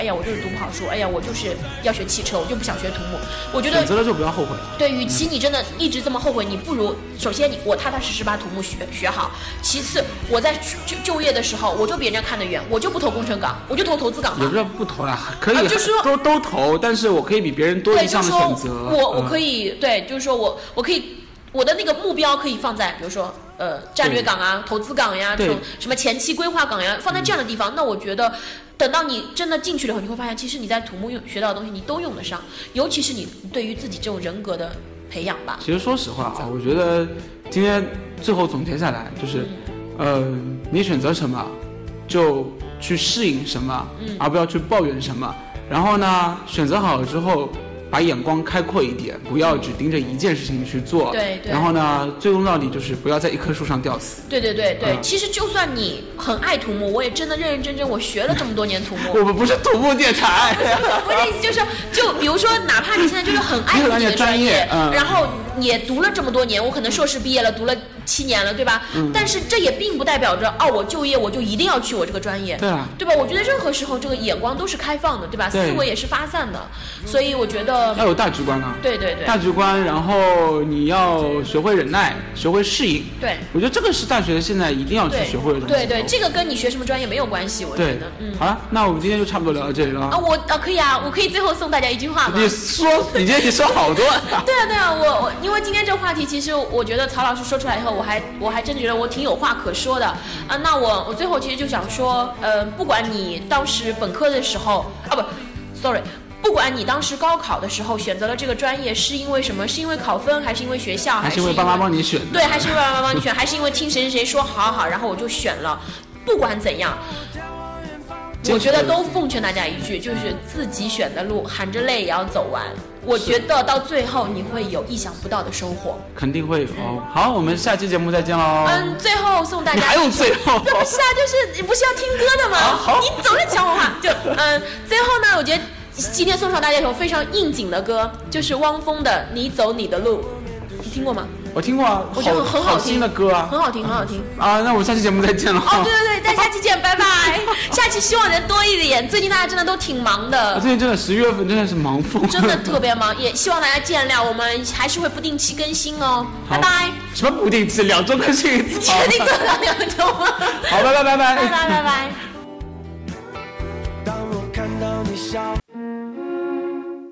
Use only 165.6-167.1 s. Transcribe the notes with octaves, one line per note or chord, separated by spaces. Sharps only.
A#3
C#4 F4